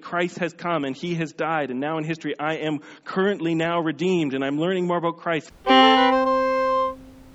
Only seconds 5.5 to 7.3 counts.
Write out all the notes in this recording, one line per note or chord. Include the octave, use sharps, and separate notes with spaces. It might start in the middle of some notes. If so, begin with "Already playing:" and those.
C4 G4
A4
B4
C5
C5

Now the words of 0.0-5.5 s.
Christ has come and he has died. And now in history, I am currently now redeemed, and I'm learning more about Christ,